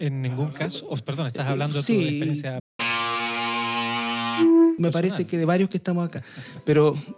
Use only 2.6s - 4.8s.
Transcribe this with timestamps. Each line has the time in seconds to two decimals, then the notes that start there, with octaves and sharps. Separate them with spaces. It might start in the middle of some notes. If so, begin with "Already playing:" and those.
2.80 A#2
4.38 E4